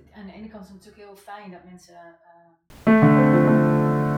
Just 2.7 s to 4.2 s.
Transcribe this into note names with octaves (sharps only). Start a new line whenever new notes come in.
A3
D3
C4
F3
A3